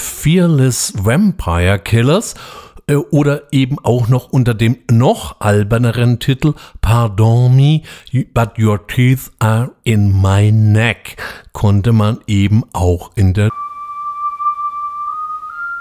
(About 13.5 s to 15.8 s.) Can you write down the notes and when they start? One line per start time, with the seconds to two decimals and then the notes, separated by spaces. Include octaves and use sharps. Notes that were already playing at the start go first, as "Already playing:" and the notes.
Already playing: D6
15.07 D#6
15.29 D#6
15.49 F6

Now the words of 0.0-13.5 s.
Fearless Vampire Killers äh, oder eben auch noch unter dem noch alberneren Titel Pardon me, but your teeth are in my neck konnte man eben auch in der